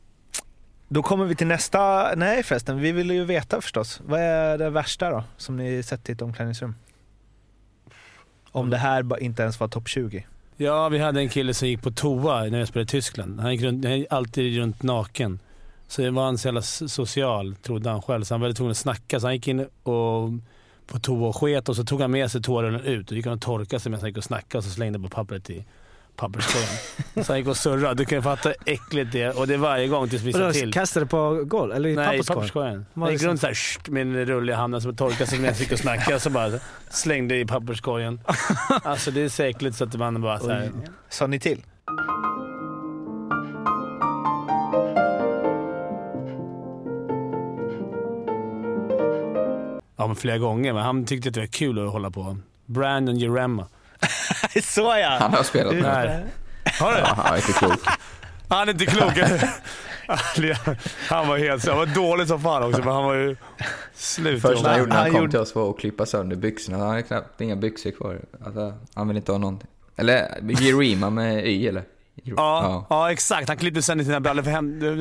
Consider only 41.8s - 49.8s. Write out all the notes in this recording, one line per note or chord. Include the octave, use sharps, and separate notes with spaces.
D#3 D#6
F6
A3 C6 D#6
C6 D#6
C4
D#3
D#3
A3
D3 D6 F6
A3
C6 D#6
C4
D3 A#5 D6
D3 A5 C6
A3 G5 A#5
D#3 C5 D#5
G3 D5 F5
C4 A#4 D5
D#3 A4 C5
D#3
G3
C3
F3
C4
C3 A#4
C3 A4
F3 A4
A2 A#4
G3
A#4
A#3
A2 A4
A2
A#4
G3
C5
D#3 A#4 D5
A3
C5 D#5
C4